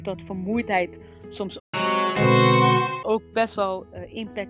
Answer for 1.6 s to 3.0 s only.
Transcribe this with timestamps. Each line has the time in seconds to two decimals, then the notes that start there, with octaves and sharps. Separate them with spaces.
1.74 C3 F#3 G#3
2.17 B2 D3 G#3 C4 F#4 B4 C5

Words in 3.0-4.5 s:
ook best wel impact